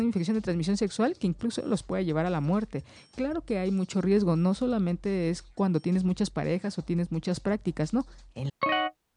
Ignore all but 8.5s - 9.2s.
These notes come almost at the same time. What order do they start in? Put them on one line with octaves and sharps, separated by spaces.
C#5 D#4 D#5 F#5